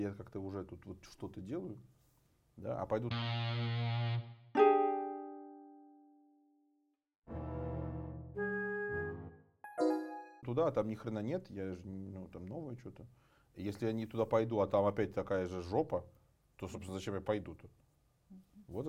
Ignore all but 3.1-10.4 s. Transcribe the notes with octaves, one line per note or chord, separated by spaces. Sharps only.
A#2
D4 G4 G#4
D#2 B2 E3
G3 G#4
F2 G#2 D#3
G#5
D#4 F#4 B4 C5 D#5 F5
G#5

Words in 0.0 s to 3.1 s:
я как-то уже тут вот что-то делаю. Да? А пойду